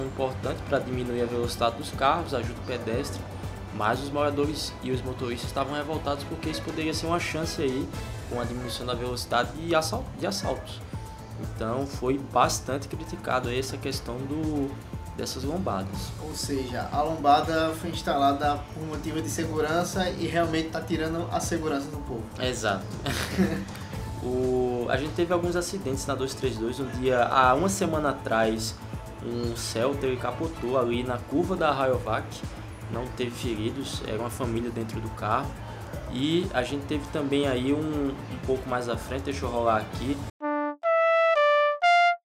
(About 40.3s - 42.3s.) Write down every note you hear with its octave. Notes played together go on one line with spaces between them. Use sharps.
D4
E5
D5
F5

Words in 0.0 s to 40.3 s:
importante para diminuir a velocidade dos carros, ajuda o pedestre, mas os moradores e os motoristas estavam revoltados porque isso poderia ser uma chance aí com a diminuição da velocidade de, assal de assaltos. Então foi bastante criticado essa questão do, dessas lombadas. Ou seja, a lombada foi instalada por motivo de segurança e realmente está tirando a segurança do povo. Exato. O, a gente teve alguns acidentes na 232. Um dia, há uma semana atrás, um Celta capotou ali na curva da Rayovac. Não teve feridos, era uma família dentro do carro. E a gente teve também aí um, um pouco mais à frente, deixa eu rolar aqui.